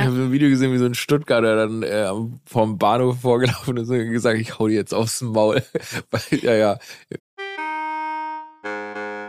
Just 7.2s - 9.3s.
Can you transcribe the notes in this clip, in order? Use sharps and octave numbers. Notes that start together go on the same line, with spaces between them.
G4
D#4
G#2
G#2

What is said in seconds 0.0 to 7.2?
ich habe so ein Video gesehen, wie so ein Stuttgarter dann äh, vom Bahnhof vorgelaufen ist und gesagt, ich hau dir jetzt aufs Maul. ja, ja.